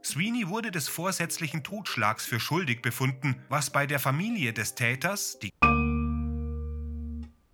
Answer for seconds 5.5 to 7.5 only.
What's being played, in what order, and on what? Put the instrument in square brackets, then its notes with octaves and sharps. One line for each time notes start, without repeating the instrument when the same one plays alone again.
[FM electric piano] D2 A#3 [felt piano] D6 D#7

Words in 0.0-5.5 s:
Sweeney wurde des vorsätzlichen Totschlags für schuldig befunden, was bei der Familie des Täters, die